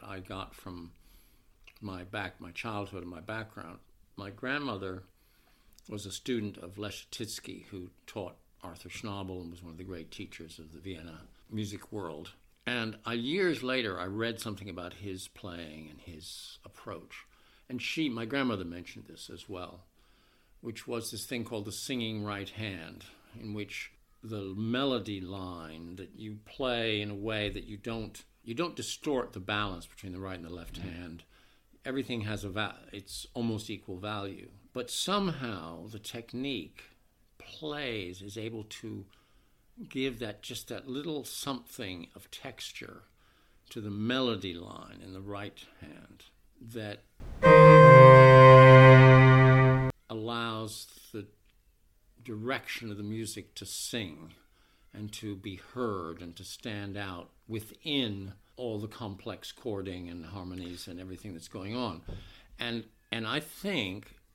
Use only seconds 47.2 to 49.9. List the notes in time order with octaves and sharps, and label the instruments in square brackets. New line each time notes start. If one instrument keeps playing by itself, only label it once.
[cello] D#3 [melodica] C5
[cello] C3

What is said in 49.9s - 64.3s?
allows the direction of the music to sing and to be heard and to stand out within all the complex chording and harmonies and everything that's going on. And and I think